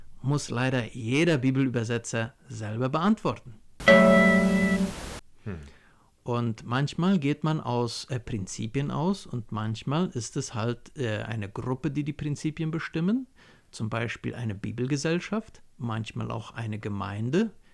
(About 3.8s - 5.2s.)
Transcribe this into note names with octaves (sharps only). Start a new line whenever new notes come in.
F#3 G3 A3 C#5 E5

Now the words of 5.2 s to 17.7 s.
Hm. Und manchmal geht man aus äh, Prinzipien aus und manchmal ist es halt äh, eine Gruppe, die die Prinzipien bestimmen, zum Beispiel eine Bibelgesellschaft, manchmal auch eine Gemeinde.